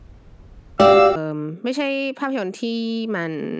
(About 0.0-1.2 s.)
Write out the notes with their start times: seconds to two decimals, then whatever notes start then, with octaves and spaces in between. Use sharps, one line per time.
0.80 F#4 G4 D5 F5 E6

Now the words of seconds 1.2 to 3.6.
อไม่ใช่ภาพยนตร์ที่มัน